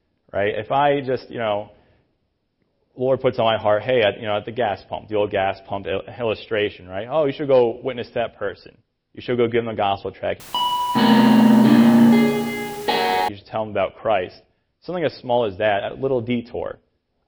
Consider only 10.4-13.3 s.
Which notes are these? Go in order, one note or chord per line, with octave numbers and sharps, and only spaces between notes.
B5
C3 A3 B3 A#4 B5
A#2 D3 D4
G#4
A#4 F#5 G#5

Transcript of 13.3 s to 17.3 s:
You should tell them about Christ. Something as small as that, a little detour